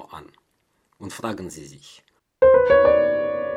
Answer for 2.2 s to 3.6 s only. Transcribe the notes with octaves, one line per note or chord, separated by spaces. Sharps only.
C5
B4
C#5
D5